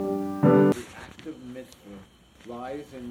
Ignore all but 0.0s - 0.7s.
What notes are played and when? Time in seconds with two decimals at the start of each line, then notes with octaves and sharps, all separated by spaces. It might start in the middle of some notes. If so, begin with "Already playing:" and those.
Already playing: G3 D4 G4
0.43 D3 G3 B3 D4